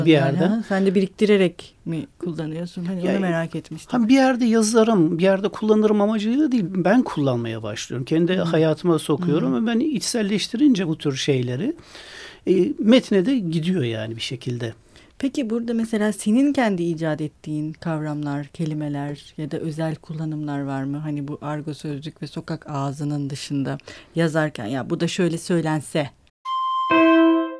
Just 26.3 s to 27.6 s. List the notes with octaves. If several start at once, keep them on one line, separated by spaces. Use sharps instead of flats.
C6
E4 C5